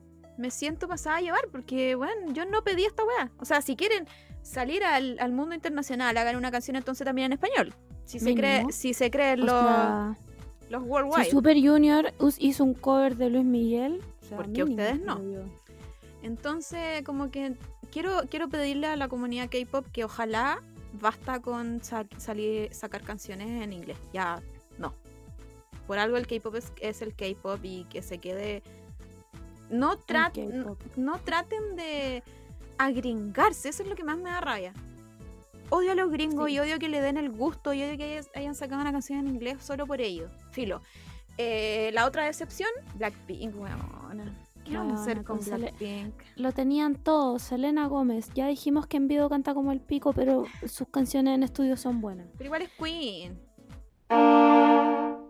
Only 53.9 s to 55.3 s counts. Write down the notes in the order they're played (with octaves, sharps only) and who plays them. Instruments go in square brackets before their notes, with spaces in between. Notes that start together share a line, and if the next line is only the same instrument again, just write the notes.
[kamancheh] A#3 D4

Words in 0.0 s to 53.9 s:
Me siento pasada a llevar porque, bueno, yo no pedí esta weá. O sea, si quieren salir al, al mundo internacional, hagan una canción entonces también en español. Si se, cree, si se creen los, sea, los si worldwide. Super Junior hizo un cover de Luis Miguel, sea, ¿Por qué mínimo, ustedes no? Entonces, como que quiero, quiero pedirle a la comunidad K-pop que ojalá basta con sa- salir, sacar canciones en inglés. Ya, no. Por algo el K-pop es, es el K-pop y que se quede. No, tra- no, traten de agringarse, eso es lo que más me da rabia. Odio a los gringos Sí. y odio que le den el gusto y odio que hayan- hayan sacado una canción en inglés solo por ello. Filo. Eh, la otra decepción, Blackpink, weón. ¿Qué vamos a hacer con Blackpink? Lo tenían todos, Selena Gómez. Ya dijimos que en vivo canta como el pico, pero sus canciones en estudio son buenas. Pero igual es Queen.